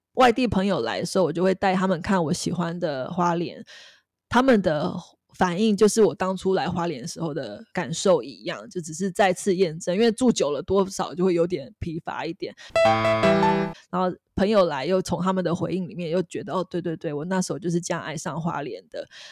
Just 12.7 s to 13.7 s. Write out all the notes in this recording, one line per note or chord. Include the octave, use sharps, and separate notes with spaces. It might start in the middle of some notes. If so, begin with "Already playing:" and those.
E5
A2 G5
E5
E3 G3 E5
A5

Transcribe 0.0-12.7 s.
外地朋友来的时候，我就会带他们看我喜欢的花莲，他们的。反应就是我当初来花莲时候的感受一样，就只是再次验证，因为住久了多少就会有点疲乏一点。